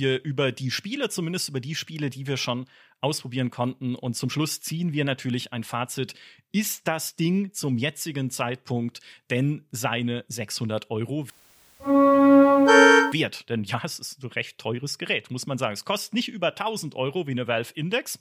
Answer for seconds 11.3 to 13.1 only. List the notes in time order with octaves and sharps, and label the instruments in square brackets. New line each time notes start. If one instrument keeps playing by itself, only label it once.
[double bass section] C#4
[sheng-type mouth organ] A4 A#4 G6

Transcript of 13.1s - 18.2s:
wert? Denn ja, es ist ein recht teures Gerät, muss man sagen. Es kostet nicht über 1000 Euro wie eine Valve Index